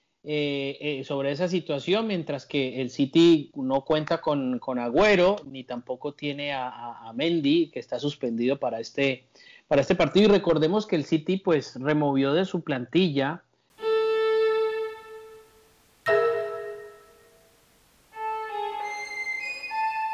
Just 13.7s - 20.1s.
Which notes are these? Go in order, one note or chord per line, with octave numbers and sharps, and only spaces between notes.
A4
G#4 A#4 E5 E6 A#6
A4
G#4
C7
D#7
A5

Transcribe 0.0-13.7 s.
eh, eh, sobre esa situación, mientras que el City no cuenta con, con Agüero, ni tampoco tiene a, Mendy, que está suspendido para este, para este partido. Y recordemos que el City pues removió de su plantilla